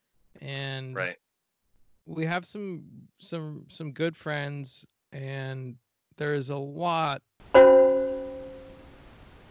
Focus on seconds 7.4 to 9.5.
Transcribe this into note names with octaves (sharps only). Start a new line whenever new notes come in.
C#4 F#4 C5 B5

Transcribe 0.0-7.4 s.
and right. We have some some some good friends and there's a lot